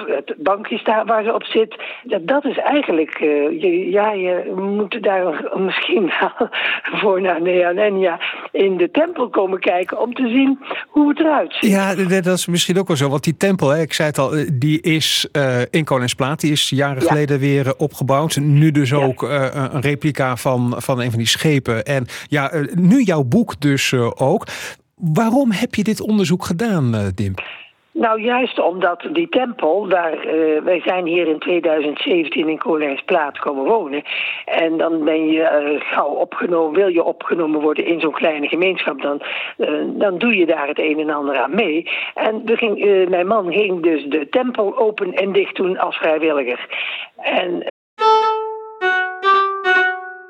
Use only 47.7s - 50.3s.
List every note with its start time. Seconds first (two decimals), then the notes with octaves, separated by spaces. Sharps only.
47.99 A4
48.82 F#4
49.23 G4
49.64 F#4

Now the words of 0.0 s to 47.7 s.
het bankje staat waar ze op zit. Dat, dat is eigenlijk. Je, ja, je moet daar misschien wel voor naar Neanenia in de tempel komen kijken om te zien hoe het eruit ziet. Ja, dat is misschien ook wel zo. Want die tempel, hè, ik zei het al, die is in Koningsplaat. Die is jaren ja. geleden weer opgebouwd. Nu dus ook. Een replica van, van een van die schepen. En ja, nu jouw boek dus ook. Waarom heb je dit onderzoek gedaan, Dim? Nou, juist omdat die tempel, waar, uh, wij zijn hier in 2017 in Kolijnsplaat komen wonen. En dan ben je uh, gauw opgenomen, wil je opgenomen worden in zo'n kleine gemeenschap, dan, uh, dan doe je daar het een en ander aan mee. En mijn man ging dus de tempel open en dicht doen als vrijwilliger. En